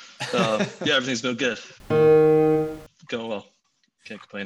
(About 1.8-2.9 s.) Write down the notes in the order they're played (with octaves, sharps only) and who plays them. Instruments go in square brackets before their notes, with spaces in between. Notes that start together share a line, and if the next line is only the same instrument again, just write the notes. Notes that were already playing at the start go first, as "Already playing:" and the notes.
[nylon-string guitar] D#3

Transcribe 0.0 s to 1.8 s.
Uh, yeah, everything's been good,